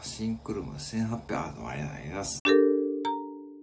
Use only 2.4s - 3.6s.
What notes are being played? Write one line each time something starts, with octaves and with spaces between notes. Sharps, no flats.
D4 G4 A4 A#4
A#5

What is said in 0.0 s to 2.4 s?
シンクルーム1800、あ、ありがとうございます。